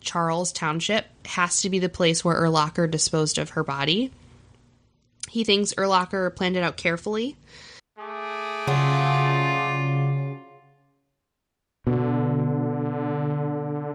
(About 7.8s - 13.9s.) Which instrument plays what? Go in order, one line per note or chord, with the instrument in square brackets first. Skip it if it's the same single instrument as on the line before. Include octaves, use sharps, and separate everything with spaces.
[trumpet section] A3 G#4 D6
[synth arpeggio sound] C#3 [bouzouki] F3 F#3 D4 [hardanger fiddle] F4
[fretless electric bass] B2 [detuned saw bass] D3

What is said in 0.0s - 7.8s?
Charles Township has to be the place where Erlacher disposed of her body. He thinks Erlacher planned it out carefully